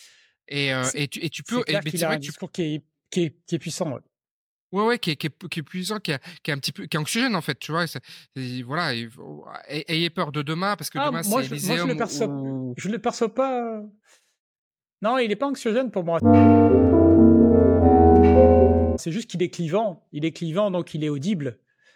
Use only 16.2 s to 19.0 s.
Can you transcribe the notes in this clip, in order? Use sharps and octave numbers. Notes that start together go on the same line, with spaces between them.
G2 A#3
A#4
F2 G4
E4
F2 A#3
A#4
F2
G4
E2
E4
G3
C5
G4